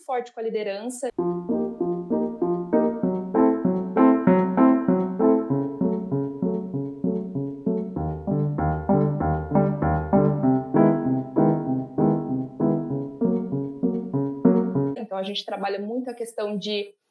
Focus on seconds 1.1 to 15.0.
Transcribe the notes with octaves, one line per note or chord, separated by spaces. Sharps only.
F3
A#3 D#4 G4
F3
A#3 D#4 G4
F3
A#3 D#4 G4
F#3
A3 C4 E4 A4
F#3
A3 C4 E4 A4
F#3
A3 C4 E4 A4
F#3
A3 C4 E4 A4
C#3
F#3 A3
C#3
F#3 A3
C#3
F#3 A3
C#3
F#3 A3
D#2
D3 G3
D#2
D3 G3
D#2
D3 G3
D#2
D3 G3
C3
D#3 G#3 B3 E4
C3
D#3 G#3 B3 E4
C3
D#3 G#3 B3 E4
C3
D#3 G#3 B3 E4
C#3
F#3 A#3
C#3
F#3 A#3
C#3
F#3 A#3
C#3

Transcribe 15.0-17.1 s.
Então a gente trabalha muito a questão de